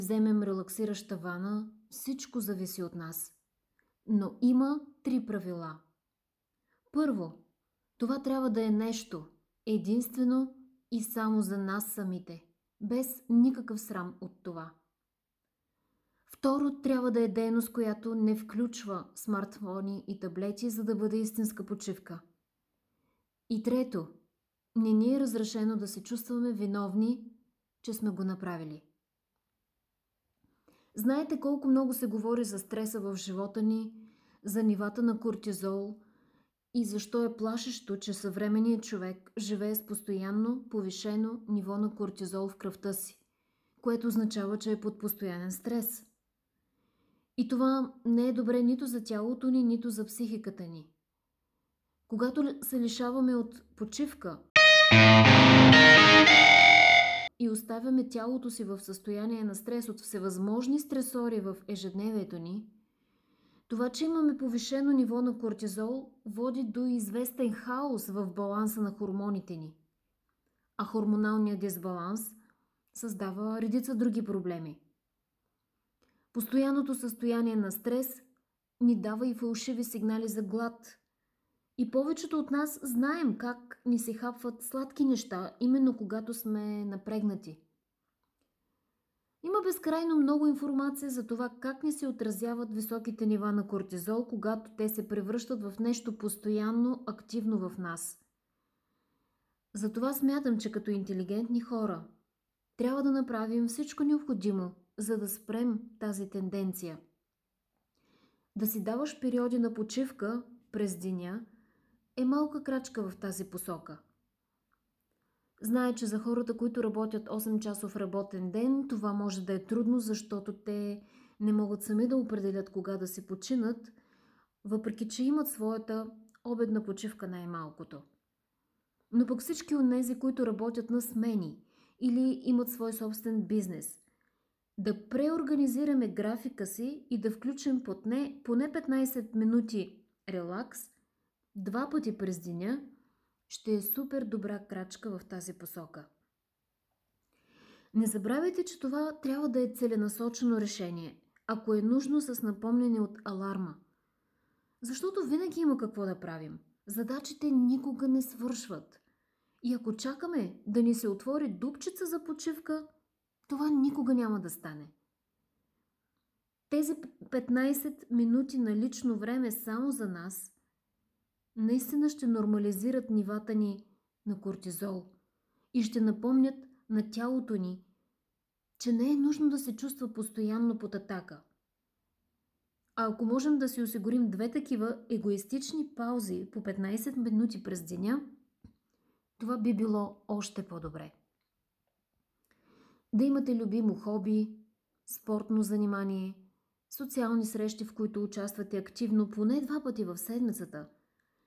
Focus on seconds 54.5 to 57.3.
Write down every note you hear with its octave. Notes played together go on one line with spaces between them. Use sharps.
D#5
A2
G#2 C3
A#4 D#5
D#4 G#4
F5 F#5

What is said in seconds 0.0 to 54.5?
вземем релаксираща вана, всичко зависи от нас. Но има три правила. Първо, това трябва да е нещо, единствено и само за нас самите, без никакъв срам от това– Второ, трябва да е дейност, която не включва смартфони и таблети, за да бъде истинска почивка. И трето, не ни е разрешено да се чувстваме виновни, че сме го направили. Знаете колко много се говори за стреса в живота ни, за нивата на кортизол и защо е плашещо, че съвременният човек живее с постоянно повишено ниво на кортизол в кръвта си, което означава, че е под постоянен стрес– и това не е добре нито за тялото ни, нито за психиката ни. Когато се лишаваме от почивка